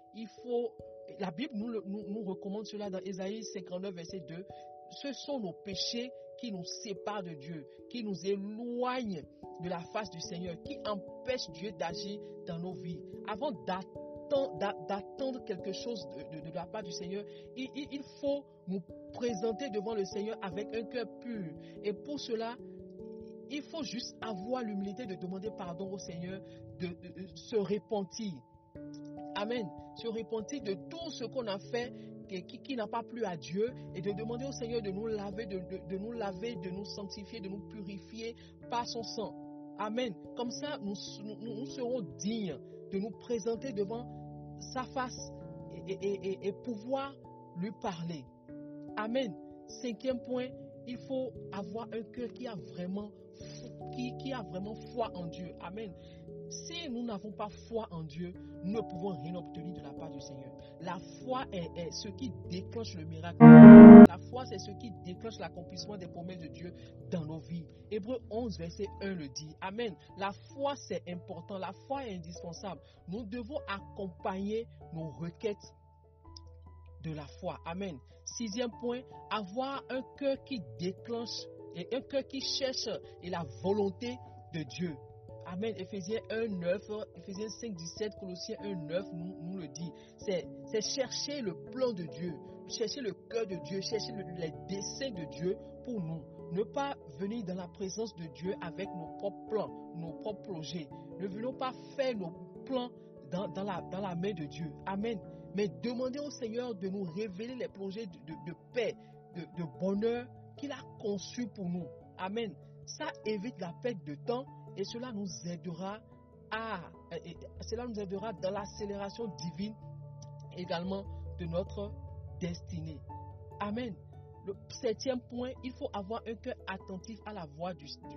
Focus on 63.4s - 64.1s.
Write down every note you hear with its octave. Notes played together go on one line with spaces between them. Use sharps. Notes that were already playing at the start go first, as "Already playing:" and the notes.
Already playing: D#3 A#3
G#3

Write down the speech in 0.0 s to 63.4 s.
Il faut, la Bible nous recommande cela dans Ésaïe 59, verset 2. Ce sont nos péchés qui nous séparent de Dieu, qui nous éloignent de la face du Seigneur, qui empêchent Dieu d'agir dans nos vies. Avant d'attendre quelque chose de, la part du Seigneur, il, il, faut nous présenter devant le Seigneur avec un cœur pur. Et pour cela, il faut juste avoir l'humilité de demander pardon au Seigneur, de, se repentir. Amen. Se repentir de tout ce qu'on a fait qui, n'a pas plu à Dieu et de demander au Seigneur de nous laver, de, nous laver, de nous sanctifier, de nous purifier par son sang. Amen. Comme ça, nous, serons dignes de nous présenter devant sa face et, pouvoir lui parler. Amen. Cinquième point, il faut avoir un cœur qui a vraiment, qui, qui a vraiment foi en Dieu. Amen. Si nous n'avons pas foi en Dieu, nous ne pouvons rien obtenir de la part du Seigneur. La foi est, ce qui déclenche le miracle.